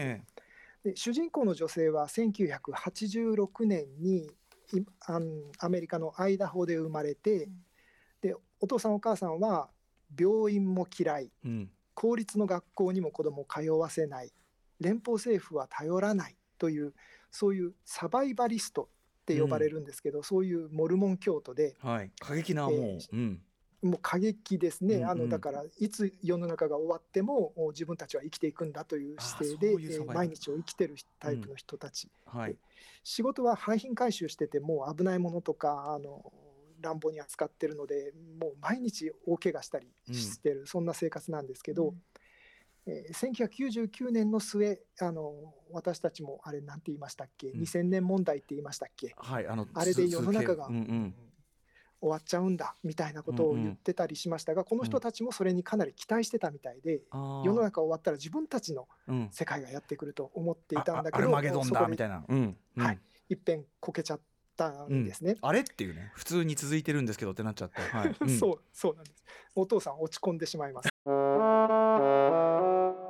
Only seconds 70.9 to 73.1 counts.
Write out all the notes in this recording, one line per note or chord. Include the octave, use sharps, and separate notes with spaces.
C#3
A3
A3
C#3
E3
F#3